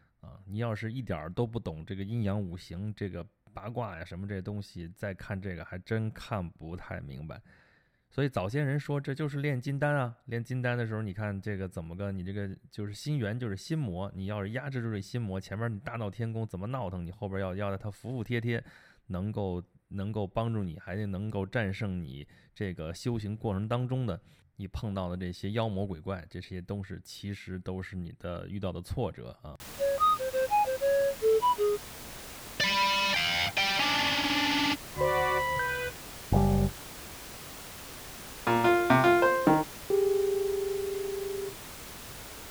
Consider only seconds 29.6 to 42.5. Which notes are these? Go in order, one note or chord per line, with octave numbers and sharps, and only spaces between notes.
C#5
D#6
C5
C5
G#5
C5
C#5
A4
B5
G#4
D5 B5
F5 G5
G3 G5
C#4 D4
D2 F#4 C5 D5 B5
C2 B4 G6
F#1 A2 G3
A#2
F4
C3
F4
C5
D#3
G4 G#4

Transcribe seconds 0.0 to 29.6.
啊，你要是一点都不懂这个阴阳五行这个八卦呀什么这东西，再看这个还真看不太明白。所以早先人说这就是炼金丹啊，炼金丹的时候，你看这个怎么个，你这个就是心猿，就是心魔。你要是压制住这心魔，前面你大闹天宫怎么闹腾，你后边要要他服服帖帖，能够能够帮助你，还得能够战胜你这个修行过程当中的你碰到的这些妖魔鬼怪，这些都是其实都是你的遇到的挫折啊。